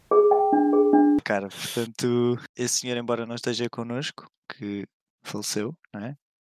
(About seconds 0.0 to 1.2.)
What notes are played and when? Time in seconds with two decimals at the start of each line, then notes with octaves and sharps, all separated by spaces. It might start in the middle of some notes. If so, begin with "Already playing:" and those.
0.11 G#4
0.31 G5
0.53 D4
0.73 G#4
0.93 D4